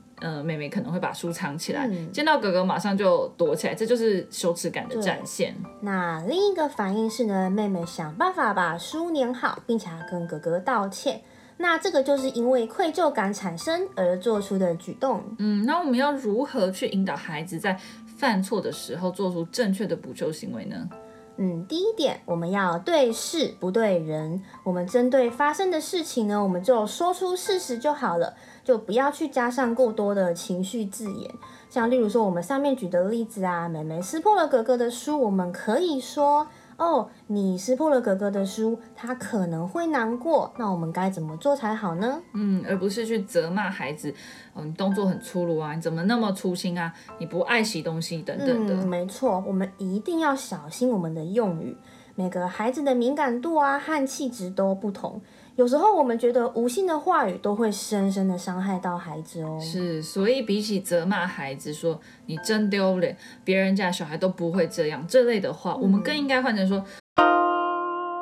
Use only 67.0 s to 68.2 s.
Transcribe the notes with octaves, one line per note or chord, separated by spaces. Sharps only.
F3 D#4 F4 A#4 D#5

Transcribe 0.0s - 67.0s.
呃，妹妹可能会把书藏起来，嗯，见到哥哥马上就躲起来，这就是羞耻感的展现。那另一个反应是呢，妹妹想办法把书粘好，并且跟哥哥道歉。那这个就是因为愧疚感产生而做出的举动。嗯，那我们要如何去引导孩子在犯错的时候做出正确的补救行为呢？嗯，第一点，我们要对事不对人。我们针对发生的事情呢，我们就说出事实就好了，就不要去加上过多的情绪字眼。像例如说，我们上面举的例子啊，美美撕破了格格的书，我们可以说。哦，你撕破了哥哥的书，他可能会难过。那我们该怎么做才好呢？嗯，而不是去责骂孩子，嗯，动作很粗鲁啊，你怎么那么粗心啊？你不爱惜东西等等的。嗯，没错，我们一定要小心我们的用语。每个孩子的敏感度啊和气质都不同，有时候我们觉得无心的话语都会深深的伤害到孩子哦。是，所以比起责骂孩子说你真丢脸，别人家小孩都不会这样这类的话，嗯，我们更应该换成说，